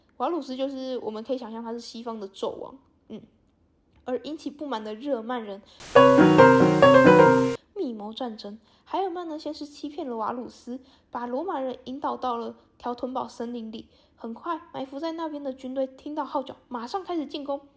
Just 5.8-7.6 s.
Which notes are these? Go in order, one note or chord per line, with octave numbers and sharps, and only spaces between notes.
C3 B4 C#5
D#3 F#3
C3 A#4 C5
D#3 F#3
C3 C#5
C5
D#3 F#3 B4
A#4 C5
C3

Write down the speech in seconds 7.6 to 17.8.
密谋战争。海尔曼呢，先是欺骗了瓦鲁斯，把罗马人引导到了条屯堡森林里。很快，埋伏在那边的军队听到号角，马上开始进攻。